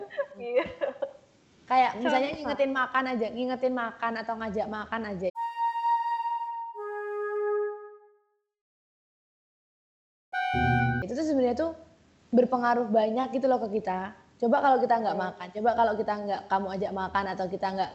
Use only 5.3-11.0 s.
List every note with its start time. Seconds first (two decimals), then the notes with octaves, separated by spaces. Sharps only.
5.37 A#5
6.76 G#4
10.33 F#5 G5
10.54 D#2 B2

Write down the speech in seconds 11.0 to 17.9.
Itu tuh sebenarnya tuh berpengaruh banyak gitu loh ke kita. Coba kalau kita nggak makan, coba kalau kita nggak kamu ajak makan atau kita nggak